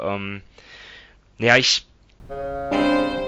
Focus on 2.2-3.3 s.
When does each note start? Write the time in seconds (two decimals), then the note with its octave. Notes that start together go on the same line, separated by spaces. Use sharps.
2.30 C#3
2.71 G3 G#3 C4 D4 C5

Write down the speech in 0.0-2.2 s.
Ähm, ja, ich